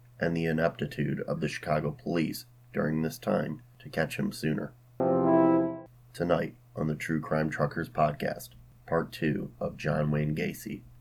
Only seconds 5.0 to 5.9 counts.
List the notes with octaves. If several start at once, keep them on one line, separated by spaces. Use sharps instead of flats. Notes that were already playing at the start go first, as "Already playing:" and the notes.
Already playing: E2 C3 F3 C4
E4